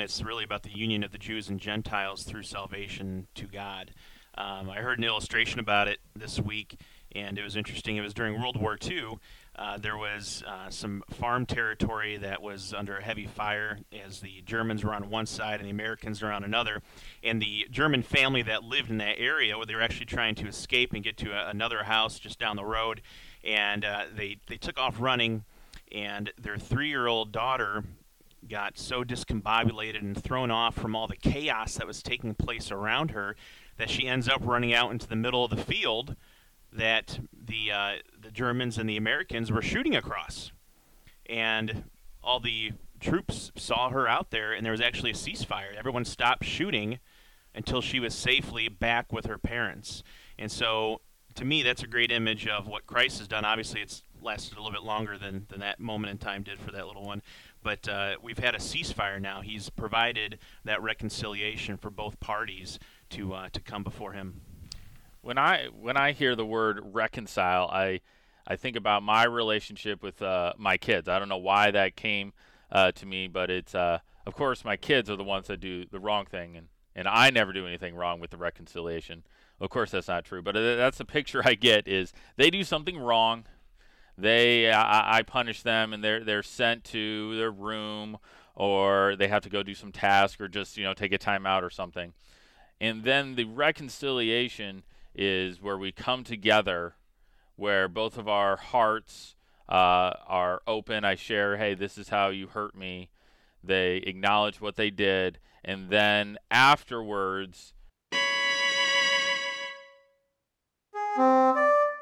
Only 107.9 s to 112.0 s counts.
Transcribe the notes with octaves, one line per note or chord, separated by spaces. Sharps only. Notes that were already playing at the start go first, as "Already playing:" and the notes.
C#5 B5
G#4
C4
D5